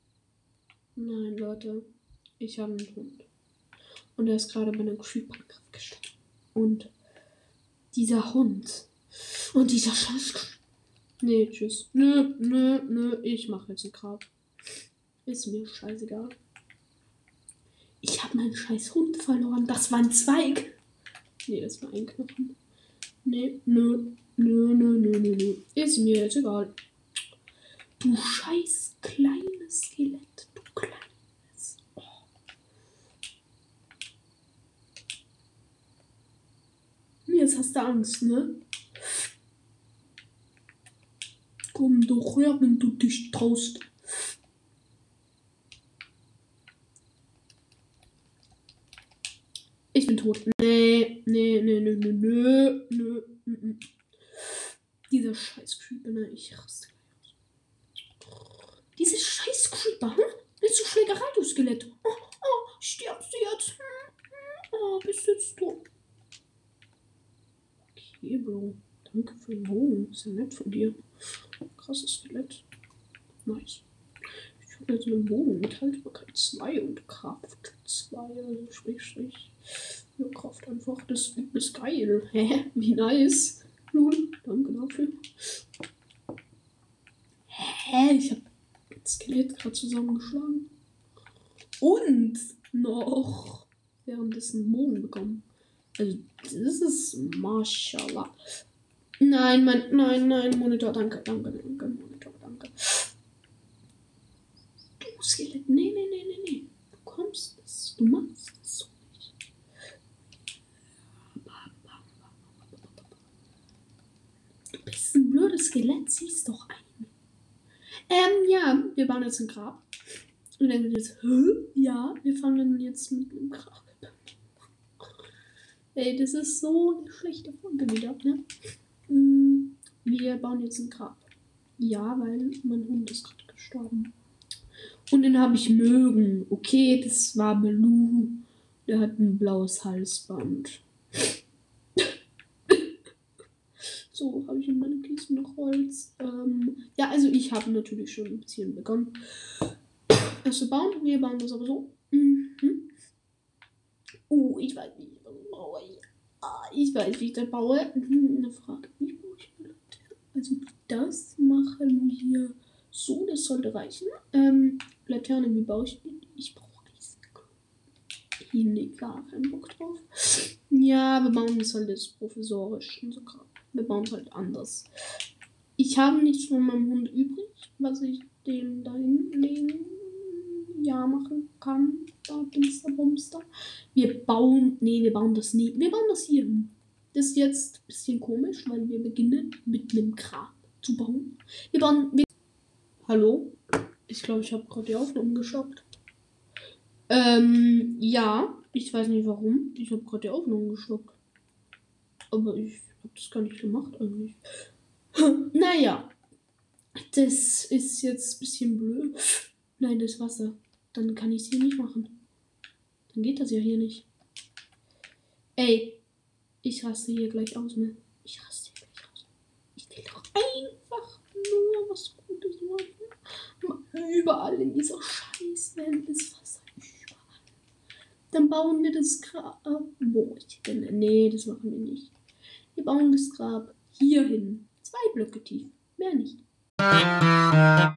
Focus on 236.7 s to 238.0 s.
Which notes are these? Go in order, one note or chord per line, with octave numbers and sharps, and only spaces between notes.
G3
E3
F3
E3
D#3
F3